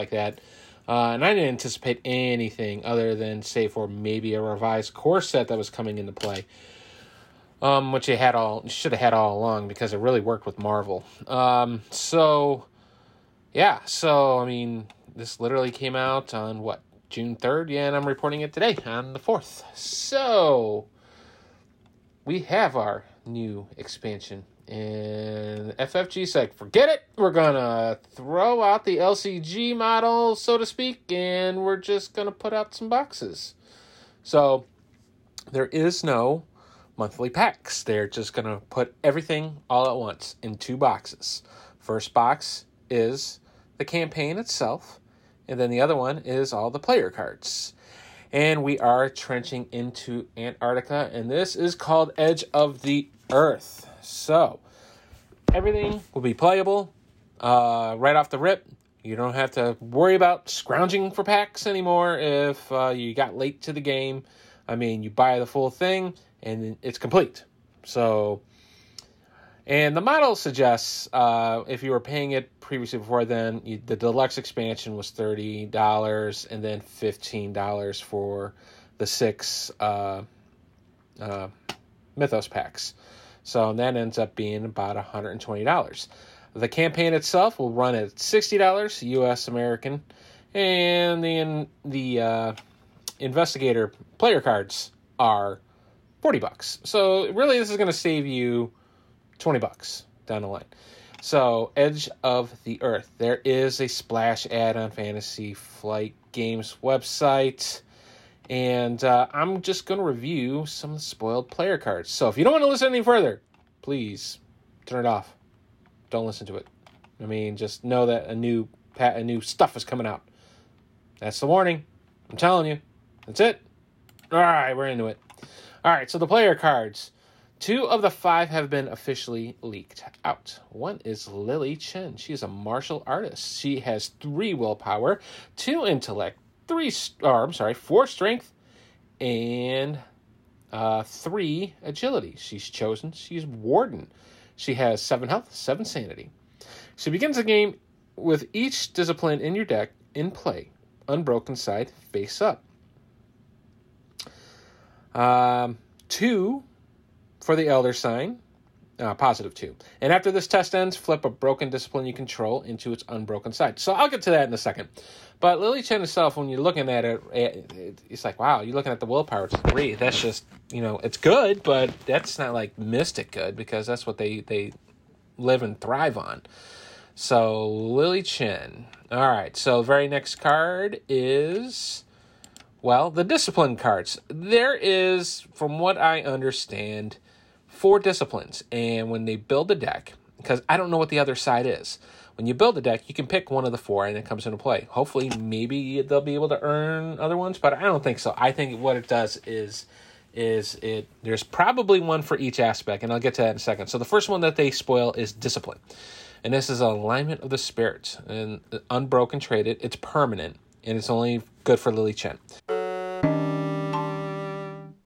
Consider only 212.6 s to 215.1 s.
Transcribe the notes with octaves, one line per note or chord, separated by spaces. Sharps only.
F#3 A4
D#3 G3 C#4 D4 D#5
A5 C6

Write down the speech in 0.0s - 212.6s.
like that. Uh, and I didn't anticipate anything other than, say, for maybe a revised core set that was coming into play, um, which it had all should have had all along because it really worked with Marvel. Um, so, yeah, so I mean, this literally came out on what June third, yeah, and I'm reporting it today on the fourth. So, we have our new expansion and FFG's like, forget it. We're gonna throw out the LCG model, so to speak, and we're just gonna put out some boxes. So there is no monthly packs. They're just gonna put everything all at once in two boxes. First box is the campaign itself, and then the other one is all the player cards. And we are trenching into Antarctica, and this is called Edge of the Earth. So, everything will be playable uh, right off the rip. You don't have to worry about scrounging for packs anymore if uh, you got late to the game. I mean, you buy the full thing and it's complete. So, and the model suggests uh, if you were paying it previously before then, you, the deluxe expansion was thirty dollars, and then fifteen dollars for the six uh, uh, Mythos packs. So that ends up being about $120. The campaign itself will run at $60 US American, and the the uh, investigator player cards are 40 bucks. So really this is going to save you 20 bucks down the line. So, Edge of the Earth. There is a splash ad on Fantasy Flight Games website. And uh, I'm just going to review some spoiled player cards. So if you don't want to listen any further, please turn it off. Don't listen to it. I mean, just know that a new pat, a new stuff is coming out. That's the warning. I'm telling you. That's it. All right, we're into it. All right, so the player cards. Two of the five have been officially leaked out. One is Lily Chen. She is a martial artist. She has three willpower, two intellect, three, or I'm sorry, four strength, and uh, three agility. She's chosen. She's warden. She has seven health, seven sanity. She begins the game with each discipline in your deck in play, unbroken side face up. Um, two for the elder sign, uh, positive two. And after this test ends, flip a broken discipline you control into its unbroken side. So I'll get to that in a second. But Lily Chen itself, when you're looking at it, it's like, wow, you're looking at the willpower three. That's just, you know, it's good, but that's not like mystic good because that's what they, they live and thrive on. So Lily Chen. All right. So very next card is, well, the discipline cards. There is, from what I understand, four disciplines. And when they build a deck, because I don't know what the other side is. When you build a deck, you can pick one of the four and it comes into play. Hopefully, maybe they'll be able to earn other ones, but I don't think so. I think what it does is is it there's probably one for each aspect, and I'll get to that in a second. So the first one that they spoil is discipline. And this is alignment of the spirits and uh, unbroken traded. It's permanent and it's only good for Lily Chen.